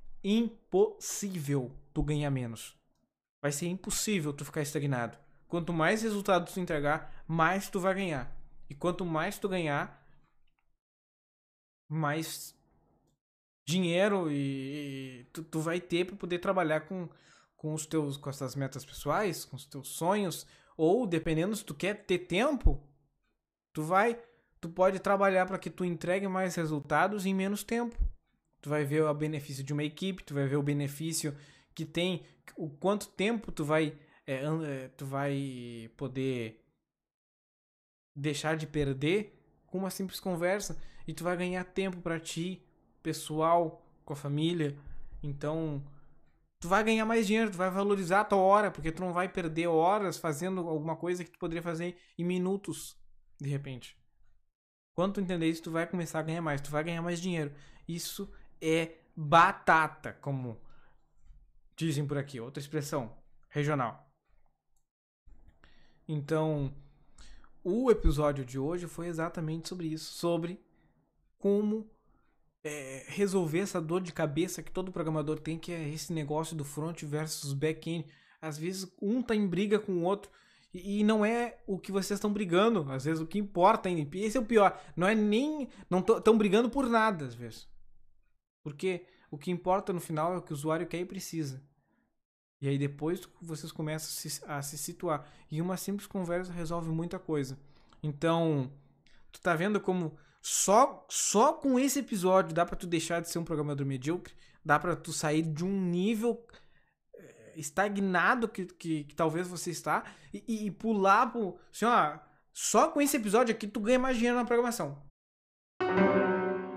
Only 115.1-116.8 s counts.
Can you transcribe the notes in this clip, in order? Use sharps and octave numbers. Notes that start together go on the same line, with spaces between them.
F#4
F#3
G3
C4
F#3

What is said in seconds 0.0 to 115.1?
impossível tu ganhar menos vai ser impossível tu ficar estagnado. Quanto mais resultados tu entregar, mais tu vai ganhar. E quanto mais tu ganhar, mais dinheiro e, e tu, tu, vai ter para poder trabalhar com, com os teus com as tuas metas pessoais, com os teus sonhos, ou dependendo se tu quer ter tempo, tu vai tu pode trabalhar para que tu entregue mais resultados em menos tempo. Tu vai ver o benefício de uma equipe, tu vai ver o benefício que tem o quanto tempo tu vai é, é, tu vai poder deixar de perder com uma simples conversa e tu vai ganhar tempo para ti, pessoal, com a família. Então, tu vai ganhar mais dinheiro, tu vai valorizar a tua hora, porque tu não vai perder horas fazendo alguma coisa que tu poderia fazer em minutos, de repente. Quando tu entender isso, tu vai começar a ganhar mais, tu vai ganhar mais dinheiro. Isso é batata, como Dizem por aqui, outra expressão regional. Então, o episódio de hoje foi exatamente sobre isso, sobre como é, resolver essa dor de cabeça que todo programador tem, que é esse negócio do front versus back-end. Às vezes um tá em briga com o outro e, não é o que vocês estão brigando. Às vezes o que importa ainda, esse é o pior, não é nem não estão brigando por nada às vezes. Porque o que importa no final é o que o usuário quer e precisa. E aí depois vocês começam a se, situar. E uma simples conversa resolve muita coisa. Então, tu tá vendo como só só com esse episódio dá para tu deixar de ser um programador medíocre, dá para tu sair de um nível eh, estagnado que, que, que talvez você está e, e, pular pro, assim, ó, só com esse episódio aqui tu ganha mais dinheiro na programação.